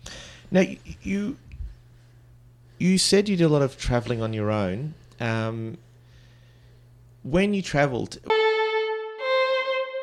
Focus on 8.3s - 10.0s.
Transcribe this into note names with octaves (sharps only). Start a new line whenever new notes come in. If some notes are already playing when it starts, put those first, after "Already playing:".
Already playing: A4
C5